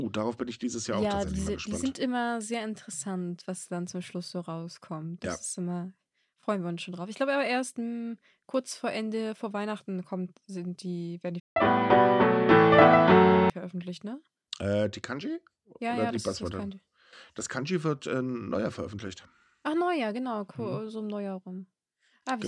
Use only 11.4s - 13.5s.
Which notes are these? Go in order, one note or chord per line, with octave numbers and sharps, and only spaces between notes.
E5
A2 G3 B3 D5
B2 G3 B3
B2 F#3 A3
A2 E3 A3
D5
A2 E3 B3 E5
E5
F#2 F#3 A3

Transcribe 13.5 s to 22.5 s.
veröffentlicht, ne? Äh, die Kanji? Ja, Oder ja, die das, das kann. Das Kanji wird äh, neuer veröffentlicht. Ach, Neujahr, genau, co- so im Neujahr rum. Ah, wie Genau.